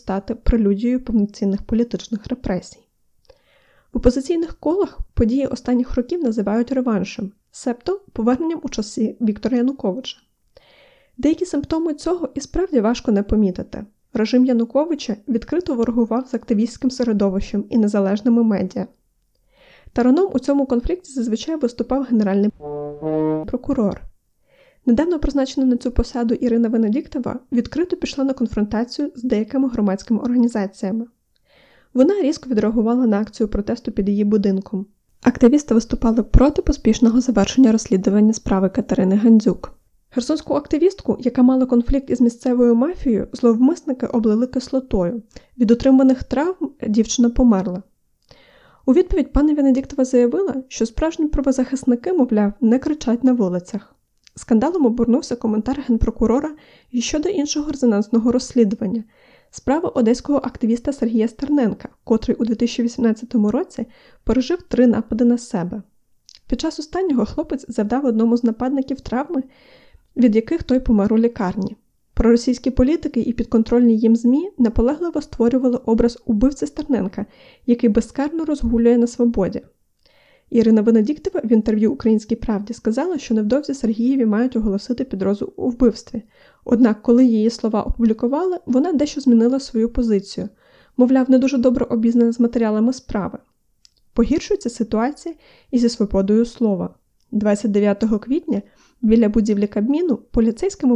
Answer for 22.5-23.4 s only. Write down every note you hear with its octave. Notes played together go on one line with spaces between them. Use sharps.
D3
D#3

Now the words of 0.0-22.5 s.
стати прелюдією повноцінних політичних репресій. В опозиційних колах події останніх років називають реваншем, себто поверненням у часи Віктора Януковича. Деякі симптоми цього і справді важко не помітити. Режим Януковича відкрито ворогував з активістським середовищем і незалежними медіа. Тараном у цьому конфлікті зазвичай виступав генеральний